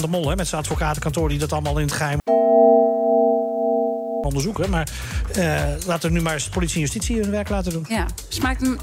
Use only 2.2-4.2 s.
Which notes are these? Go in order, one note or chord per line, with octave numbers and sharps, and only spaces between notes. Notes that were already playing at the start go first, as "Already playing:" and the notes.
A#3 C4 A#4 E5 G5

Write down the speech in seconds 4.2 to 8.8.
onderzoeken. Maar eh, laten we nu maar eens politie en justitie hun werk laten doen. Ja, smaakt m-